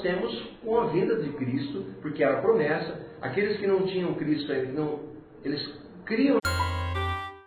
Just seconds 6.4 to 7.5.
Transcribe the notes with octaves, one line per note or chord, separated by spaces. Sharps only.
F2 D#3 C5 C#5 F6
B5
D4 G4